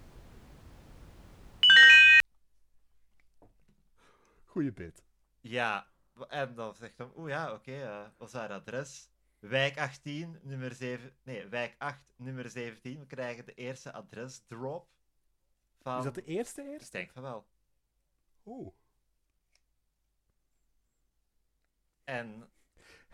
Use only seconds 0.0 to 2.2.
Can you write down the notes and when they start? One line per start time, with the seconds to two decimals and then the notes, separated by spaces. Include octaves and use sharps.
1.63 F#7
1.70 G6
1.76 A#6
1.83 G6
1.90 D#7